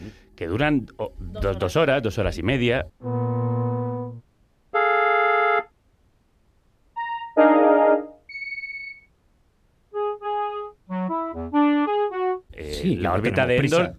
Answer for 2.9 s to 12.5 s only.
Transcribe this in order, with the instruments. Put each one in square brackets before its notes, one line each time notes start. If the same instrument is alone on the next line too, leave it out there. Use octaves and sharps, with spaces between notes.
[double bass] A#2 [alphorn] B3
[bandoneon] G#4 A4 F5
[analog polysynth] A#5
D4 D#4 G#4 A#4 D#5 F5
C#7
[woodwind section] G#4
G#4
F#3
E4
E2
D4
G#4
F#4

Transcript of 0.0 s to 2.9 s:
que duran oh, dos, dos horas, dos horas y media.